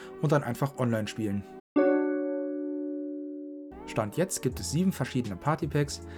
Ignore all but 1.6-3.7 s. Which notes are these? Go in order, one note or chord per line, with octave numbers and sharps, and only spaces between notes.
D4 F#4 C#5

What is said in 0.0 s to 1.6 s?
und dann einfach online spielen.